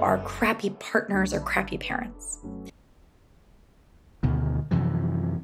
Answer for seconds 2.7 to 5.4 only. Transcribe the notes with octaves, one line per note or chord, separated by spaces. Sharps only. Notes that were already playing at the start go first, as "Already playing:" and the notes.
D2 B2 D#3
F#2 C3 E3 F3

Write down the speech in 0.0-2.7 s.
are crappy partners or crappy parents.